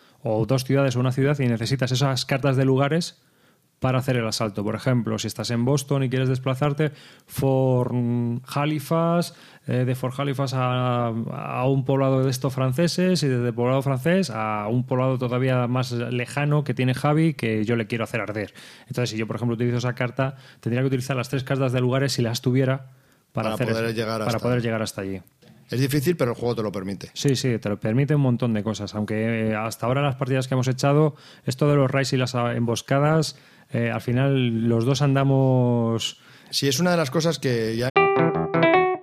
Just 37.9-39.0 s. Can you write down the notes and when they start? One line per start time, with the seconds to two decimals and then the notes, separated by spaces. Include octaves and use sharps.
37.96 E2 G4
38.16 C3 E3
38.35 E2
38.54 C3 E3
38.63 E4
38.74 E2 F#4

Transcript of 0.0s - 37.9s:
o dos ciudades o una ciudad y necesitas esas cartas de lugares para hacer el asalto. Por ejemplo, si estás en Boston y quieres desplazarte, for Halifax, eh, de Fort Halifax a, a, un poblado de estos franceses y desde el poblado francés a un poblado todavía más lejano que tiene Javi que yo le quiero hacer arder. Entonces, si yo, por ejemplo, utilizo esa carta, tendría que utilizar las tres cartas de lugares si las tuviera para, Para hacer poder llegar para hasta- poder llegar hasta allí. Es difícil, pero el juego te lo permite. Sí, sí, te lo permite un montón de cosas. Aunque eh, hasta ahora las partidas que hemos echado, esto de los raids y las emboscadas, eh, al final los dos andamos. Sí, es una de las cosas que ya